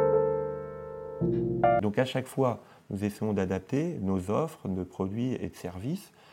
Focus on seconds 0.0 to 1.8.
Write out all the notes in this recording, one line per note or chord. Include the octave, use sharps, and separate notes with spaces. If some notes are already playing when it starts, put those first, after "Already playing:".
Already playing: D2 D3 G3 A4 A#4 C5
A4
C2 A#2 F3
D5 F5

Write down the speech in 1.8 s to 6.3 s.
donc à chaque fois, nous essayons d'adapter nos offres de produits et de services